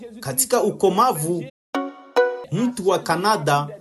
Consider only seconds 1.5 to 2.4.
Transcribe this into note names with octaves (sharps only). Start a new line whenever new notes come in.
C#4 F#4
F#4 B4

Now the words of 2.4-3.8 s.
mtu wa Kanada